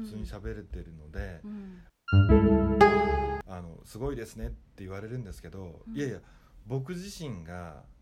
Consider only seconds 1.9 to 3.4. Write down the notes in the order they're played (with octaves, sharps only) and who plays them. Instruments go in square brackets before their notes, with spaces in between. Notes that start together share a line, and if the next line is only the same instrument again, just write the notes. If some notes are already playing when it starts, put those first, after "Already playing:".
[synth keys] G2 F6
[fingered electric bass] C#2 G3 G#3 [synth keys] E4 A4
[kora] G#4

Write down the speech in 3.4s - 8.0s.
あのすごいですねって言われるんですけど、うん。いやいや僕自身が